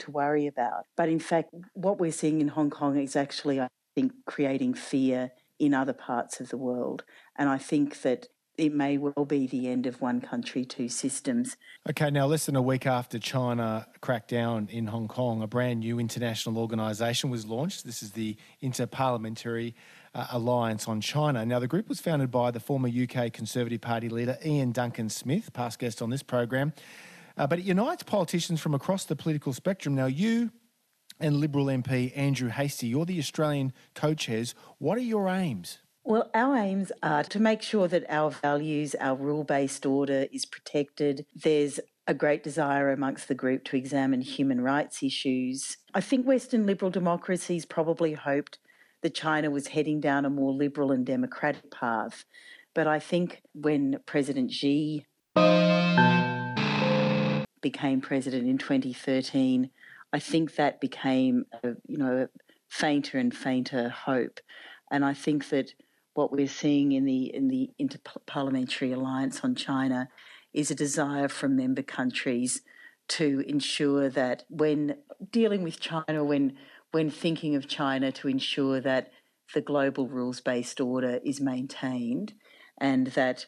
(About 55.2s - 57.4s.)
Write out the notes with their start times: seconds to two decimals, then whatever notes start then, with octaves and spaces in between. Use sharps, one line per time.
55.36 F3 D#4 C5 D#5 F5
55.97 B2 A5 G6
56.57 D3 G#3
56.82 C5